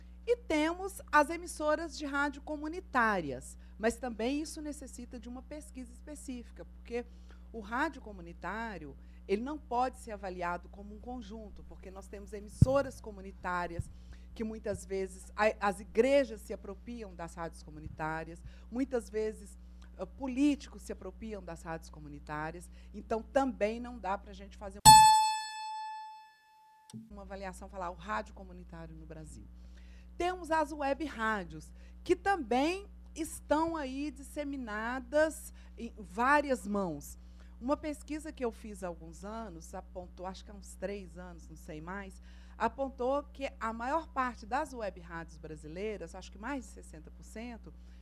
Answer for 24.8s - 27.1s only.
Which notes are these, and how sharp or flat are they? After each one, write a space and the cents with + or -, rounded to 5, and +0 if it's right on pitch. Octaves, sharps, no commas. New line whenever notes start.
A5 -20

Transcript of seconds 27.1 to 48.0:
uma avaliação, falar o rádio comunitário no Brasil. Temos as web rádios, que também estão aí disseminadas em várias mãos. Uma pesquisa que eu fiz há alguns anos, apontou, acho que há uns três anos, não sei mais, apontou que a maior parte das web rádios brasileiras, acho que mais de 60%,